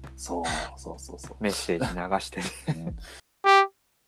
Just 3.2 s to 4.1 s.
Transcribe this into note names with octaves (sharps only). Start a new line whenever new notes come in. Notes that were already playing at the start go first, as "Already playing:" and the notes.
G4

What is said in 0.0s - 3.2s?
そうそうそうそう。メッセージ流して、うん